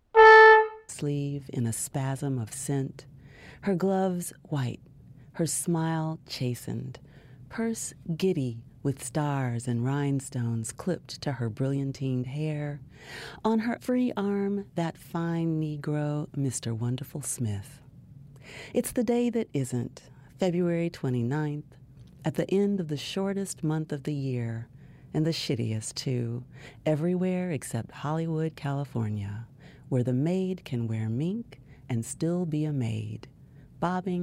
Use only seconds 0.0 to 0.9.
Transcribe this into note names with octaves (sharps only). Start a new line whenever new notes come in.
A4